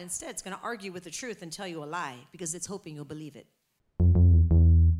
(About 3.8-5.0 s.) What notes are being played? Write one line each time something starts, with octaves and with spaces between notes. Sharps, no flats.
F2
F2
E2
E2